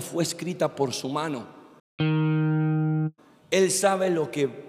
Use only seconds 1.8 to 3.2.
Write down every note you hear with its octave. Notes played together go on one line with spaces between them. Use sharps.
D#3